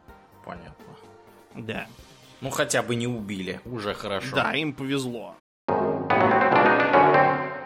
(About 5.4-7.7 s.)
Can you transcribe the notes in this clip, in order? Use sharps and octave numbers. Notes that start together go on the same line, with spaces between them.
G#1 F#2 D#3
A1 G2 E3 B3
F#3
C4
C4
C#2 B2 F#3 D4
D#4
D4
F#2 D3 F#3 C#4
C4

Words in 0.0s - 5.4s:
Понятно. Да. Ну, хотя бы не убили, уже хорошо. Да, им повезло.